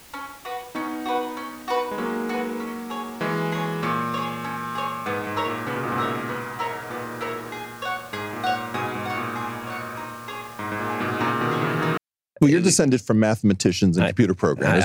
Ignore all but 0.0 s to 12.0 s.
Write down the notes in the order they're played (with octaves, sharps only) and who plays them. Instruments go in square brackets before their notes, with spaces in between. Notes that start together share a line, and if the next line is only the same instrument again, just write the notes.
[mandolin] C#4
F#4 B4
[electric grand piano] B3 D#4 [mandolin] C#4
[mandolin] F#4 B4
C#4
F#4 B4
[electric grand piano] G#3
[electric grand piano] F#3 A#3 [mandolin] C#4
[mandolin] F#4 B4
C#4
G#4 C#5
[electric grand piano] E3 G#3 [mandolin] C#4
[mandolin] G#4 C#5
[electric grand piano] A#2 [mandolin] C#4
[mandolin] G#4 C#5
C#4
G#4 C#5
[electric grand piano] G#2 [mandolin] B3
[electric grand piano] G#2
[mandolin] E4 A#4 C#5
[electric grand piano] A#2
[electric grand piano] C#3 [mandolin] B3
[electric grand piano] B2
A#2
G#2 B2
[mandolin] E4 A#4 C#5
B3
E4 A#4 C#5
[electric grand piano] A#2 [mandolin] B3
[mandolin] E4 A#4 C#5
G#4
C#5 F#5
[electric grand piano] G#2 [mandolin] G#4
[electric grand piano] A#2
[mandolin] C#5 F#5
[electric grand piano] G#2 B2 [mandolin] G#4
[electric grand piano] G#2
[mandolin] C#5 F#5
[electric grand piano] A#2
[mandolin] G#4
C#5 F#5
D#4
G#4 C#5
[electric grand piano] G#2 [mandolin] D#4
[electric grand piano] G#2
A#2
[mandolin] G#4 C#5
[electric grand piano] G#2 B2
[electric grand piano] A#2 C#3 [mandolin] D#4
[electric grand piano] B2 D#3
[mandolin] G#4 C#5
[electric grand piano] C#3 E3
E3
[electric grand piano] D#3 F#3 [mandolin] D#4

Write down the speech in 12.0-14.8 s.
Well, you're descended from mathematicians and I- computer programmers.